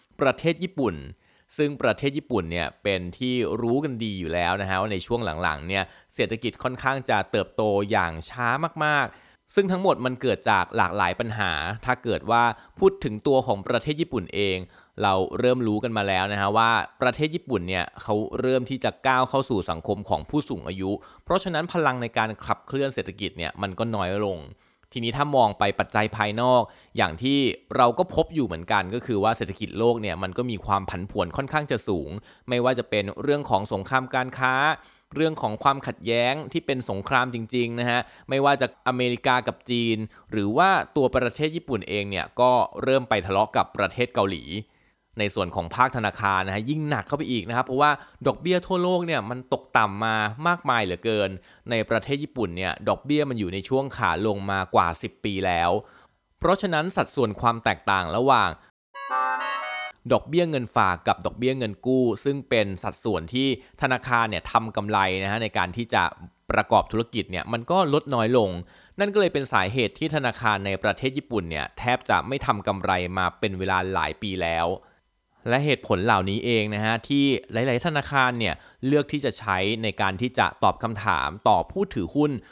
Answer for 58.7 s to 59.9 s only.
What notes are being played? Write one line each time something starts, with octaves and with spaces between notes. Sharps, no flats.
C#5 B5
C4 D4 G4 C5
C#5 D#5 E5 A#5
D#5 F#5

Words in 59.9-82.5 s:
ดอกเบี้ยเงินฝากกับดอกเบี้ยเงินกู้ ซึ่งเป็นสัดส่วนที่ธนาคารเนี่ยทำกำไรนะฮะในการที่จะประกอบธุรกิจเนี่ยมันก็ลดน้อยลงนั่นก็เลยเป็นสาเหตุที่ธนาคารในประเทศญี่ปุ่นเนี่ยแทบจะไม่ทำกำไรมาเป็นเวลาหลายปีแล้วและเหตุผลเหล่านี้เองนะฮะที่หลาย ๆ ธนาคารเนี่ยเลือกที่จะใช้ในการที่จะตอบคำถามต่อผู้ถือหุ้น